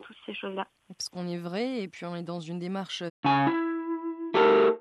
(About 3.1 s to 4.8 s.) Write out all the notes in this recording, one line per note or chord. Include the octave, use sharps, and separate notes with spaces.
C#3 G#5
E4
A3 G4 A4 A#4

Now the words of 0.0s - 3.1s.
tous ces choses-là. Parce qu'on est vrai et puis on est dans une démarche